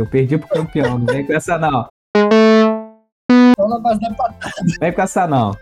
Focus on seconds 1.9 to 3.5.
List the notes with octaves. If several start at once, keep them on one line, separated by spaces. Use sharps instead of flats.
G#3
A3
B3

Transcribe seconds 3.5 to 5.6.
Só na base da patada. Vem com essa, não.